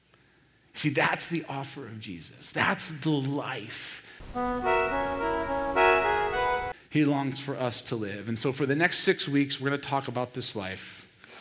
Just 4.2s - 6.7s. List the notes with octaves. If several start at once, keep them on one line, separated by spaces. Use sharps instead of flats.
B3
F#4 A#4 E5
C#4
E4 A#4
C#4
F#4 A#4 E5 G#5
G#4
B4 F#5